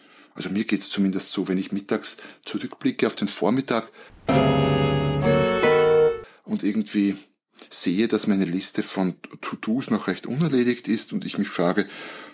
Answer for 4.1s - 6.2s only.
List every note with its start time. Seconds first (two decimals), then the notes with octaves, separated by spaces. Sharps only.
4.29 D2 G2 C#3 F#3 C4 G#4 E5 F5
5.22 F#3 A#3 F#4 A4 C#5
5.63 D#3 B3 A#4 B4